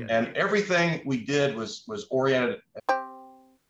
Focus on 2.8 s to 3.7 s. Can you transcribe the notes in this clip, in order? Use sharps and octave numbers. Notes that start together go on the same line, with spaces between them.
C4 G4